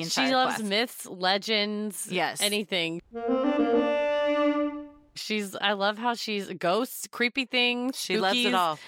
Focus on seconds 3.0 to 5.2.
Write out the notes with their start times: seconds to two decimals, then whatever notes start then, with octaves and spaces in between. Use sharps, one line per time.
3.14 A#3
3.28 C4
3.44 D4
3.59 A#3
3.74 D4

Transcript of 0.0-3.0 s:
entire She loves class. myths, legends, Yes. anything.